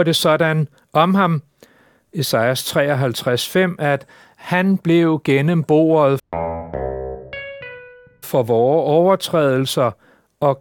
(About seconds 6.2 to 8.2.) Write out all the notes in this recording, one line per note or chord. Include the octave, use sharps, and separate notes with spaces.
E2
C2
C#5
B4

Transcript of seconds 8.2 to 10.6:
for vores overtrædelser og